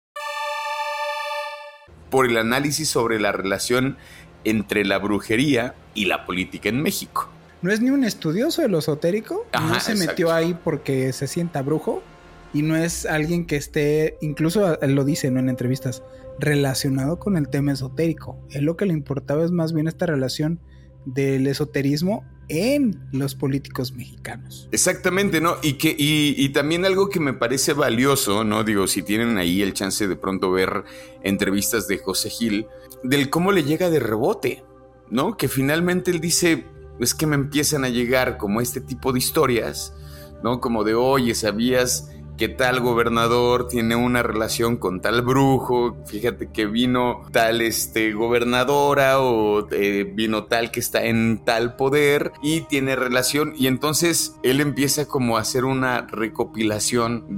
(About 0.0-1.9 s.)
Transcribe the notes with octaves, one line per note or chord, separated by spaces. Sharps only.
D5 A5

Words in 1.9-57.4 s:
por el análisis sobre la relación entre la brujería y la política en México. No es ni un estudioso de lo esotérico, no se metió ahí porque se sienta brujo y no es alguien que esté, incluso él lo dice ¿no? en entrevistas, relacionado con el tema esotérico. Él lo que le importaba es más bien esta relación del esoterismo en los políticos mexicanos. Exactamente, ¿no? Y que, y, también algo que me parece valioso, ¿no? Digo, si tienen ahí el chance de pronto ver entrevistas de José Gil, del cómo le llega de rebote, ¿no? Que finalmente él dice, es que me empiezan a llegar como este tipo de historias, ¿no? Como de, oye, ¿sabías que tal gobernador tiene una relación con tal brujo, fíjate que vino tal este gobernadora o eh, vino tal que está en tal poder y tiene relación y entonces él empieza como a hacer una recopilación